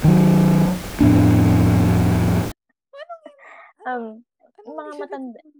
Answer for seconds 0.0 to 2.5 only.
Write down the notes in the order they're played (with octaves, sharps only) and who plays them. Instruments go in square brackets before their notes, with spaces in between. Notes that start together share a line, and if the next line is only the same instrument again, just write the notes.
[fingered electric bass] D#3 F#3
F2 A2 B3 D4